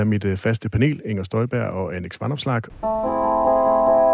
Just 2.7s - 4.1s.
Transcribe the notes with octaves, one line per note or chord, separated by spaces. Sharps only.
A3
C4 E4 G#4
A3
C4 E4 G#4
A3
C4 E4 G#4